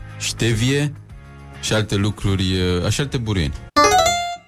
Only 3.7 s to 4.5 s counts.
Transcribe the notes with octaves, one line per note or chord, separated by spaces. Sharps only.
D4
G#4
F#5
E5
F5